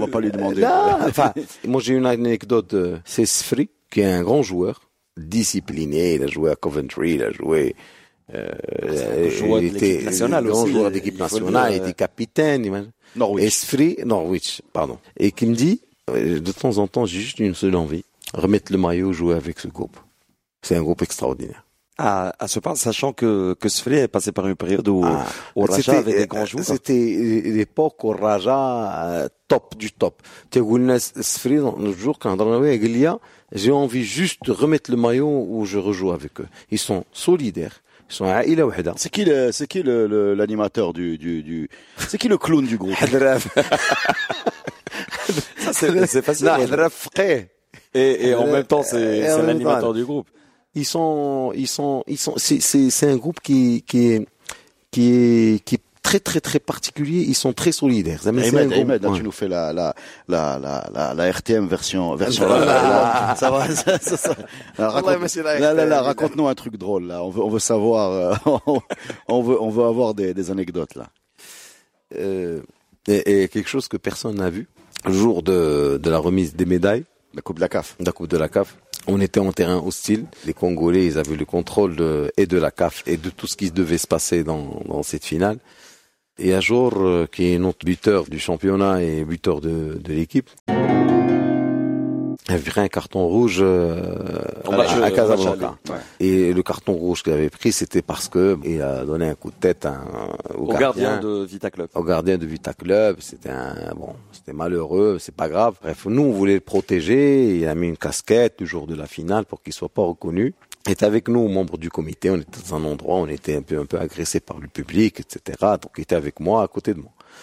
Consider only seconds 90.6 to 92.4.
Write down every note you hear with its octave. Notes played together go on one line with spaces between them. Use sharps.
C3 F3 A#3 F#4 A#4
G#4
D#4 F#4
F4
D#4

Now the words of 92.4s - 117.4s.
a viré un carton rouge euh, à, match- à match Casablanca. Ouais. Et le carton rouge qu'il avait pris, c'était parce que il a donné un coup de tête à un- au, Au gardien de Vita Club. au gardien de Vita Club. C'était un bon, c'était malheureux, c'est pas grave. Bref, nous on voulait le protéger. Il a mis une casquette le jour de la finale pour qu'il soit pas reconnu. Il était avec nous, membres du comité. On était dans un endroit, où on était un peu un peu agressé par le public, etc. Donc il était avec moi, à côté de moi.